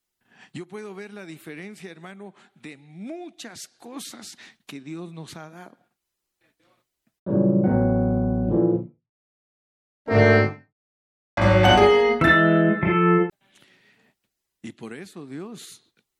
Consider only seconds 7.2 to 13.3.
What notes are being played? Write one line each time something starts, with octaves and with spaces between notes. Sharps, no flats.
A#2 C#3 E3 F#3 G3
A1 F#3 B3 C4 F#5
A#2 D3 E3 F3 A#3
G#2 D3 A3 C4 D4 F#4 A#4
G#1 F#3
G1 F#5 F#7
A#3 G#4
E3 G#3 E6 A6
F3 A4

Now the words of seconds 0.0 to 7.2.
Yo puedo ver la diferencia, hermano, de muchas cosas que Dios nos ha dado.